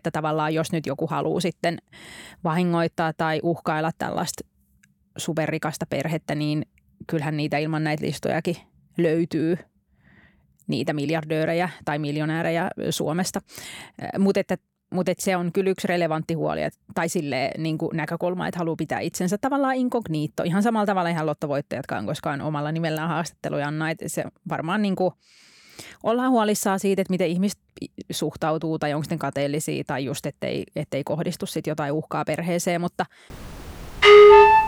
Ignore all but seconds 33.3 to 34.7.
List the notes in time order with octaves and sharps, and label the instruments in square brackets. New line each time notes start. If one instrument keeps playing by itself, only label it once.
[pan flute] G#4
[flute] A5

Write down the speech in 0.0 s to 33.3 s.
että tavallaan jos nyt joku haluaa sitten vahingoittaa tai uhkailla tällaista superrikasta perhettä, niin kyllähän niitä ilman näitä listojakin löytyy– niitä miljardöörejä tai miljonäärejä Suomesta. Mutta että mutta se on kyllä yksi relevantti huoli, et, tai sille niin näkökulma, että haluaa pitää itsensä tavallaan inkognito. Ihan samalla tavalla ihan lottovoittajatkaan koskaan omalla nimellään haastatteluja anna. Et se varmaan niin kuin, ollaan huolissaan siitä, että miten ihmiset suhtautuu tai onko ne kateellisia tai just ettei, ettei kohdistu sit jotain uhkaa perheeseen, mutta